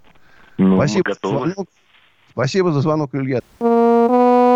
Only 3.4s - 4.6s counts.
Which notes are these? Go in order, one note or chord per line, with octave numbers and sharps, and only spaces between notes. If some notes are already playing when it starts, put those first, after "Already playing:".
A#3
B3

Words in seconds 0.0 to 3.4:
Ну, Спасибо, за звонок. Спасибо за звонок, Илья.